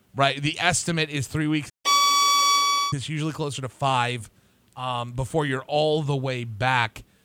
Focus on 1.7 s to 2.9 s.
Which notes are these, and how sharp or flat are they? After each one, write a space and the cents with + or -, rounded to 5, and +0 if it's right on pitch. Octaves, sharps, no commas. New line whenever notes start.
C#6 +45